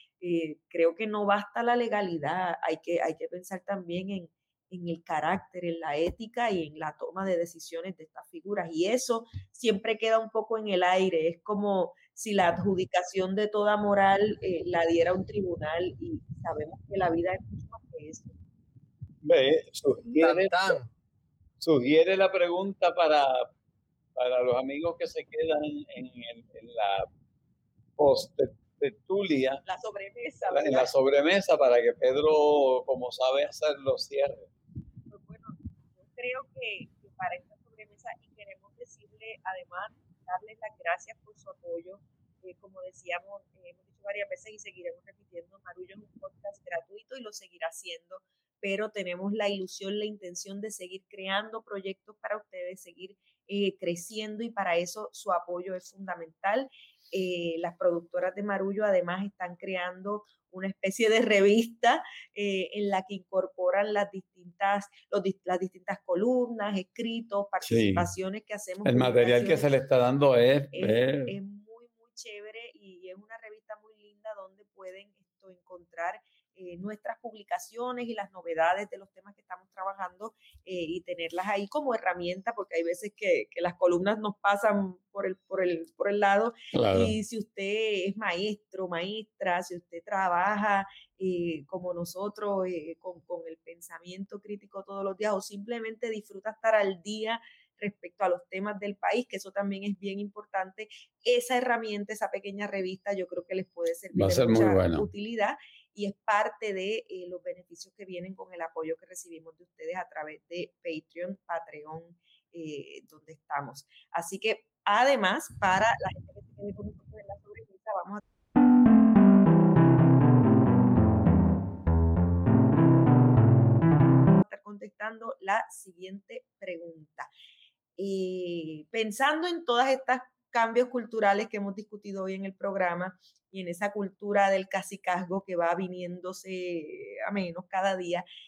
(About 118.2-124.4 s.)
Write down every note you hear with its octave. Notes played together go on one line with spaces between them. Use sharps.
B3 D4
A3 C4
G3 B3
E3 G3
C3 E3
C3 E3
B2 D3
A2 C3
G2 B2
F2 A2
E2 G2
E2
F2
A2 C3
D3
C3 E3
B2 D3
A2 C3
E3
D3
C3 E3
E3 G3